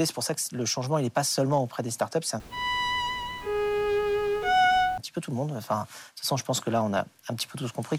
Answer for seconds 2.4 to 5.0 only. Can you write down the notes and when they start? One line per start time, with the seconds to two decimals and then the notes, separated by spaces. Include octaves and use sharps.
2.55 B5
3.43 G#4
4.45 F#5